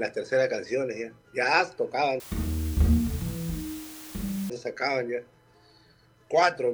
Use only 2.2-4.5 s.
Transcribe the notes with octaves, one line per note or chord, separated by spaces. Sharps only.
D#2
D#2 A#3
D3
E3
D#4
G3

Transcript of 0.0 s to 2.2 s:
las terceras canciones, ya, ya tocaban,